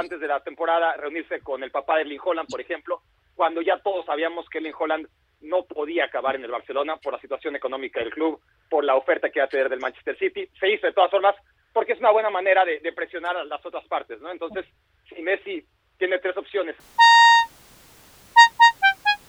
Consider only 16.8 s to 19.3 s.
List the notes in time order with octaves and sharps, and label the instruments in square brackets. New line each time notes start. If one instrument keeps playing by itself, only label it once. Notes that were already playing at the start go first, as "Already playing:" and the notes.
[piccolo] A#5
A#5
A#5
G5
G#5